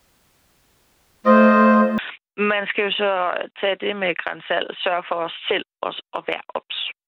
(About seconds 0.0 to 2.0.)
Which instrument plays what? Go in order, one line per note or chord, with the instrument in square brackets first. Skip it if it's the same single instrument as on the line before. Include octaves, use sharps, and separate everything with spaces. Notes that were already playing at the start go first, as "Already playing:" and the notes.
[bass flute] A3 [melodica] F4 D#5 [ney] C5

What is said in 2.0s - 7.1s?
Man skal jo så tage det med grænsalt, sørge for os selv også at være ops.